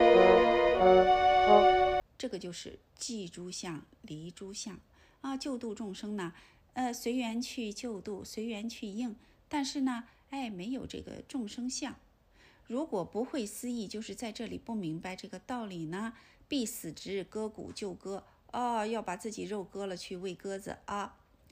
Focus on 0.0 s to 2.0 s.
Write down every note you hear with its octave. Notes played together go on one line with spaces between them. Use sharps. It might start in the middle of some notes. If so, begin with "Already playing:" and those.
Already playing: A#3 F4 B4 D#5
F#3
F#3 F#4 D5 F#5
G#3